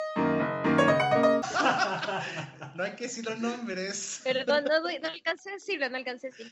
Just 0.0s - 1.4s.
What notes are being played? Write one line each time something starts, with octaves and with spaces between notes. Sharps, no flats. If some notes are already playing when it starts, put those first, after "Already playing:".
Already playing: D#5
F#2 D#3 A#3
F#1
F#2 D#3 A#3
C#5
C#2 D#5
F#5
C#3 A#3 D#5
D#5